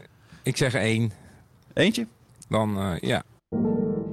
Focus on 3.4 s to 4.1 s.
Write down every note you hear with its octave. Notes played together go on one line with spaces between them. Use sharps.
A#1 G#2 D#3 G3 A#3 A#4
A4
A#4
A2 E3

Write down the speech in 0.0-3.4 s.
ik zeg één. Eentje? Dan, ja.